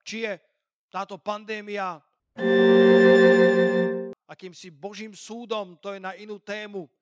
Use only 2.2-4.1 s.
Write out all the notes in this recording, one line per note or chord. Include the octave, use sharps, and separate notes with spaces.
F#3 A#3 G4 C5 A6